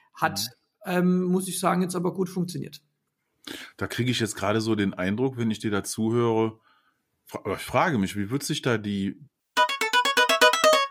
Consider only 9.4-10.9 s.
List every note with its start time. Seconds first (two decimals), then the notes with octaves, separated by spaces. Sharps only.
9.57 B4 D#5
9.69 C#5
9.81 A4
9.93 B4
10.05 C#5
10.17 B4 D#5
10.29 C#5 E5
10.41 B4 D#5
10.53 E5
10.64 D#5
10.73 C#5